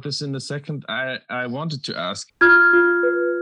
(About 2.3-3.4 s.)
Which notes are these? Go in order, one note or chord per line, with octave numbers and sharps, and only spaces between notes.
F4 F6 G#6
F4
B4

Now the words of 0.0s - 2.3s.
this in a second. I, I wanted to ask